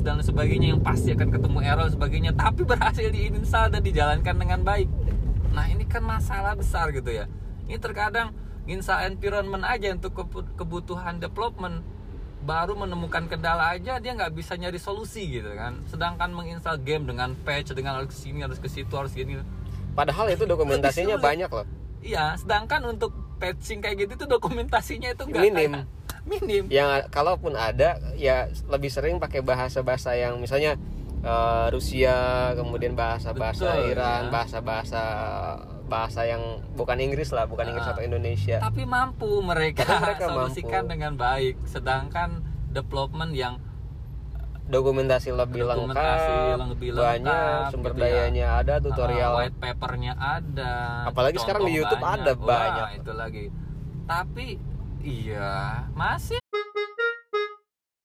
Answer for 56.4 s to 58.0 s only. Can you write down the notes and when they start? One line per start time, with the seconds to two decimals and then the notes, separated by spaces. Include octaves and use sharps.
56.54 G#4
56.76 G#4
56.99 A#4
57.34 G#4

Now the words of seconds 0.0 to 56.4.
dan sebagainya yang pasti akan ketemu error sebagainya tapi berhasil diinstal dan dijalankan dengan baik. Nah ini kan masalah besar gitu ya. Ini terkadang install environment aja untuk kebu- kebutuhan development baru menemukan kendala aja dia nggak bisa nyari solusi gitu kan sedangkan menginstal game dengan patch dengan harus ke sini harus ke situ harus gini padahal itu dokumentasinya banyak loh Iya, sedangkan untuk patching kayak gitu tuh dokumentasinya itu nggak Minim. kayak- minim. yang kalaupun ada ya lebih sering pakai bahasa-bahasa yang misalnya eh, Rusia kemudian bahasa-bahasa Betul, Iran ya. Bahasa yang bukan Inggris lah bukan Inggris Ah. atau Indonesia Tapi mampu mereka, Tapi mereka solusikan mampu. dengan baik. Sedangkan development yang dokumentasi lebih Dokumentasi lengkap lebih banyak lengkap, sumber gitu ya. dayanya ada tutorial uh, white papernya ada. Apalagi sekarang di YouTube ada Wah, banyak. itu lagi. Tapi iya masih